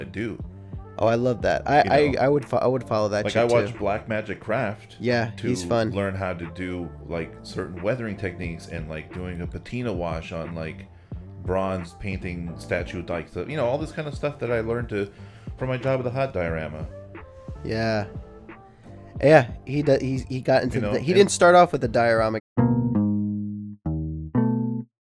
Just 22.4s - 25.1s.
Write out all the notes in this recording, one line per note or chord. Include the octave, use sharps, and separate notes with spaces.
D1 B2 A#3
G#2
D#2
B2 A3